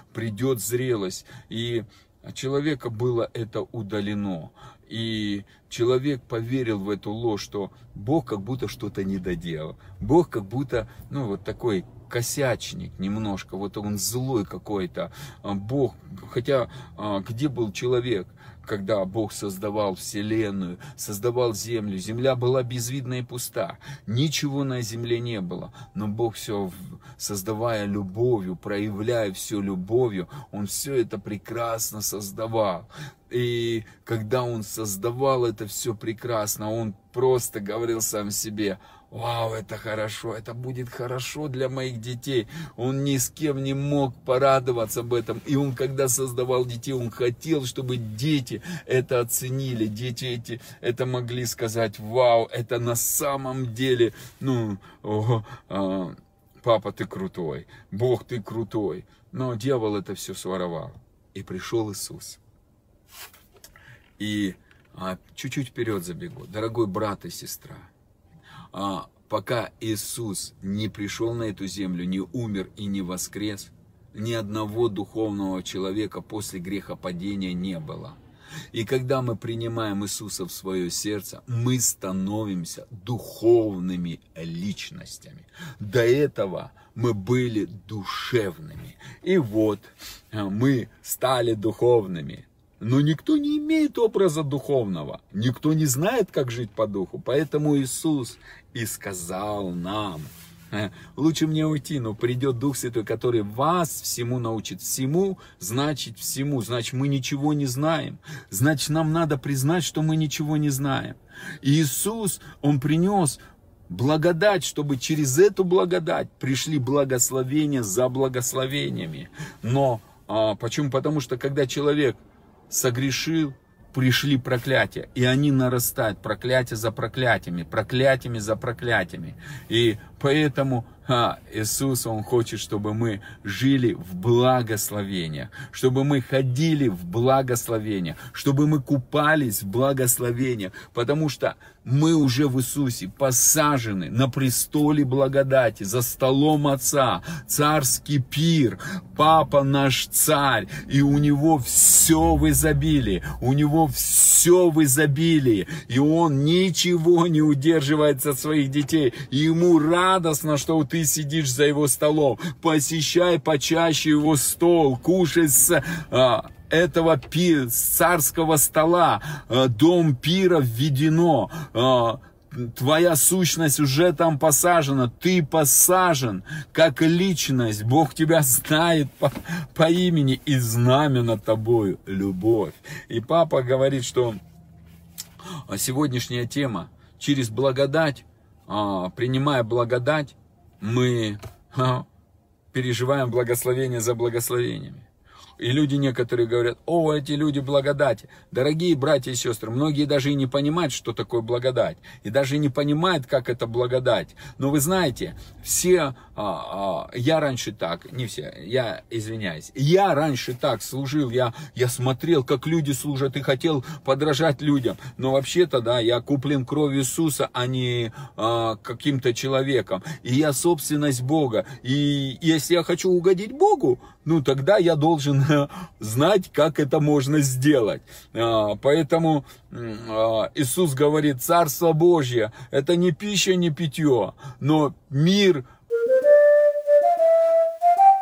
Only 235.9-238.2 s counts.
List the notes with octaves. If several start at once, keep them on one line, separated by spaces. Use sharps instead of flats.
A#4
C5
D5
D5
F5
E5
F5
G5